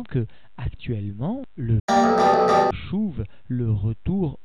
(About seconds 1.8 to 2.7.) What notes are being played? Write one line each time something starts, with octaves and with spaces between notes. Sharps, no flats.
G3 A#3
B1
B2 G3
B1
B2 G3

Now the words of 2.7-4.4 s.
chouve, le retour